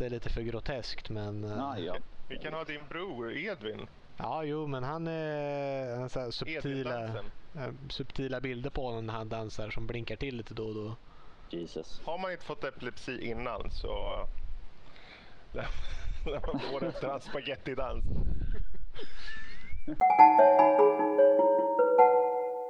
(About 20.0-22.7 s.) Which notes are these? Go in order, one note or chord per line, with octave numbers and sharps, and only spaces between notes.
F#5
G#5
D#4 F#5 A5
C#5 E5 G#5
D#4 G#5 B5
G#4 G#5 B5
D#4
C#5
E4
E4
B4
B4 F#5 A5